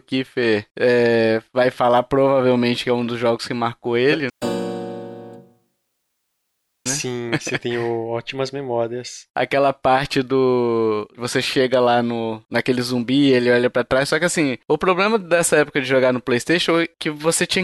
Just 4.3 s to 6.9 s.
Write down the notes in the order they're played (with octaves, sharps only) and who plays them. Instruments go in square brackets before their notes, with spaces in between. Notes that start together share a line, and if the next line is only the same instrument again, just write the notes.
[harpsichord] A#2 F#3 B3 D4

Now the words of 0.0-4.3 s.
Kiefer é, vai falar provavelmente que é um dos jogos que marcou ele, né?